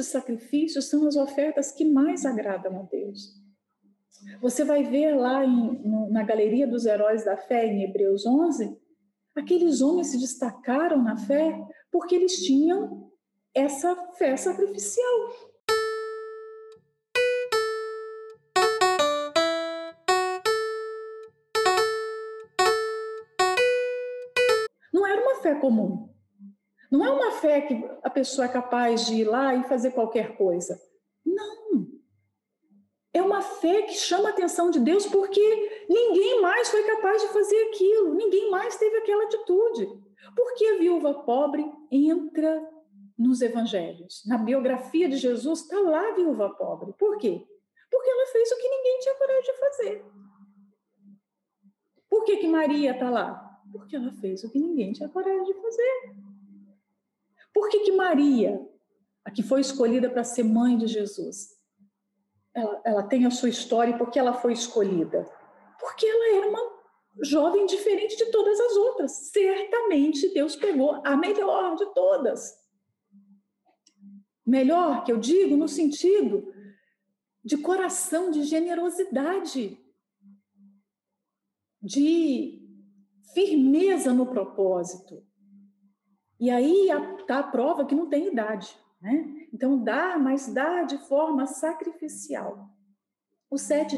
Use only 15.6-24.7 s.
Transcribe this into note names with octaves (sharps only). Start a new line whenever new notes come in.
A4
B4
A4
F#4
A4
F#4
D4
E4
F#4
A4
A4
F#4
A4
F#4
A4
F#4
B4
B4
A4